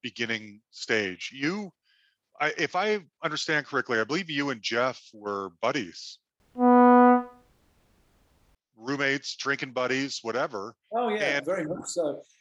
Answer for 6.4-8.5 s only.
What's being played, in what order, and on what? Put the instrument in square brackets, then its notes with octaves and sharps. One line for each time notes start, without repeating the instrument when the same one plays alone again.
[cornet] B3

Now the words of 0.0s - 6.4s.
beginning stage you I, if i understand correctly i believe you and jeff were buddies